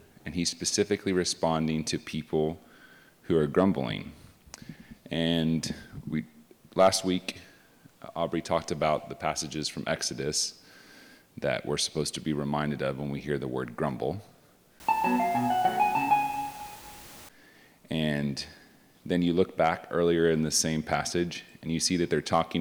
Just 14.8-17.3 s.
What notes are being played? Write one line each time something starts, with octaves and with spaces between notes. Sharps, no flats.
A5
F#3 B3 A5
F5
B2 G#5
F#5
F#3 A3 F#5
G#5
C#3 A5
G#5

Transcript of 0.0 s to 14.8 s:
and he's specifically responding to people who are grumbling. And we, last week, Aubrey talked about the passages from Exodus that we're supposed to be reminded of when we hear the word grumble.